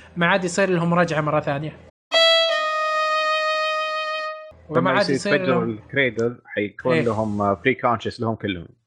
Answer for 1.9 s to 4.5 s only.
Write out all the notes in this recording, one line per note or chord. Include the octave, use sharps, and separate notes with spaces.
E5
D#5